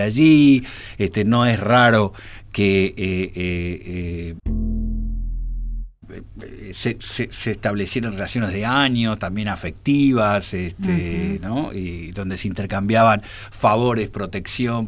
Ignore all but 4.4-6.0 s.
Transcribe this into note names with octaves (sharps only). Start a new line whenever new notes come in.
E1 A3